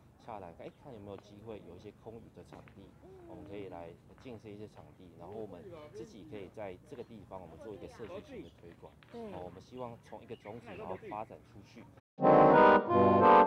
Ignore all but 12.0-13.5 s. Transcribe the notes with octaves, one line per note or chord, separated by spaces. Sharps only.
D3 D#3 F#3 G#3 C4
G3 G#3 B3 D#4 A#4 B4
G2 B2 F4
G3 A#3 B3 D4 A4 C5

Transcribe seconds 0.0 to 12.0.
下来，哎，看有没有机会有一些空余的场地，我们可以来建设一些场地，然后我们自己可以在这个地方，我们做一个社区型的推广。对，我们希望从一个种子，然后发展出去，